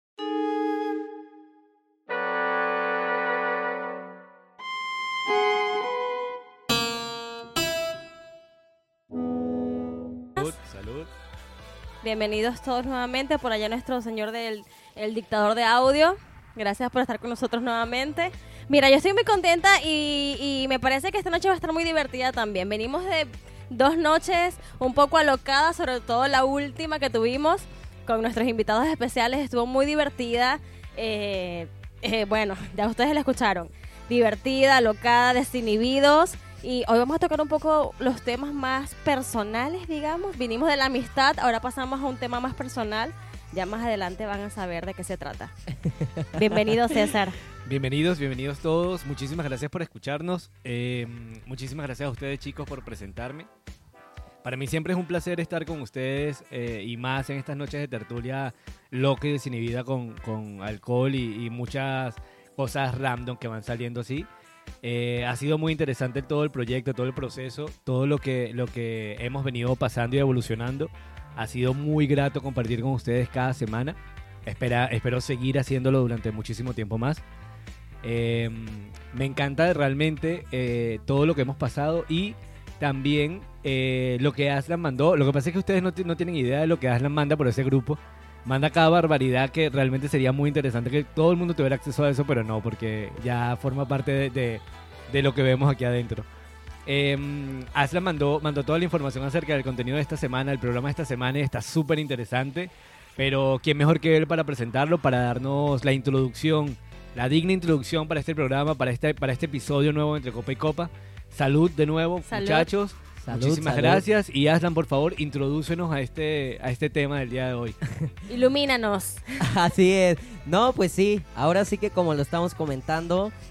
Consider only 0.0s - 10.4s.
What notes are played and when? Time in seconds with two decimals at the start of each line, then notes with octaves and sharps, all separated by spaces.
0.19 D#4 G#4 A4
2.10 F#3 C4 A4 B4 C#5 D5
4.62 C6
5.27 G#4 F#5
5.84 B4
6.70 A#3
7.56 E4
9.11 E2 G#2 B3